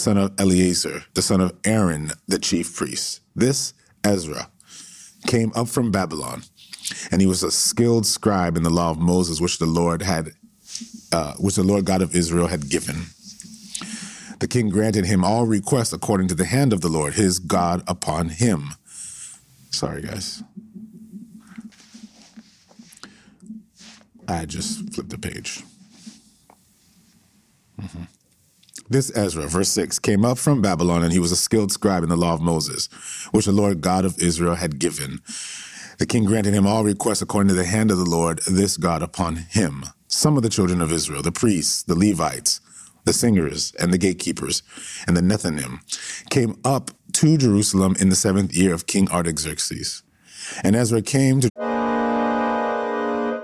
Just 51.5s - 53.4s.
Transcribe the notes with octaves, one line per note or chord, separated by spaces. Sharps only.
A#3 D4 G#4 B4 C5 D#5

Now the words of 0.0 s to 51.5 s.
son of Eleazar, the son of Aaron, the chief priest. This Ezra came up from Babylon, and he was a skilled scribe in the law of Moses, which the Lord had, uh, which the Lord God of Israel had given. The king granted him all requests according to the hand of the Lord, his God, upon him. Sorry, guys. I just flipped the page. Mm-hmm. This Ezra, verse 6, came up from Babylon, and he was a skilled scribe in the law of Moses, which the Lord God of Israel had given. The king granted him all requests according to the hand of the Lord, this God upon him. Some of the children of Israel, the priests, the Levites, the singers, and the gatekeepers, and the Nethinim, came up to Jerusalem in the seventh year of King Artaxerxes. And Ezra came to